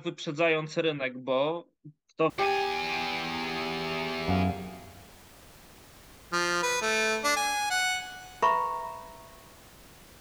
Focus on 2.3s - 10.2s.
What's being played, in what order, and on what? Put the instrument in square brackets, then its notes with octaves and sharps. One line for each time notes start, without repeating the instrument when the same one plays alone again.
[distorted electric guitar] E2 G#5 [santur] G4
[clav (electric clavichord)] F#2 F5
[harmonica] F3
B4
A3
D4
G#5
F#5
[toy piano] B4 E5 A#5 B5 C#6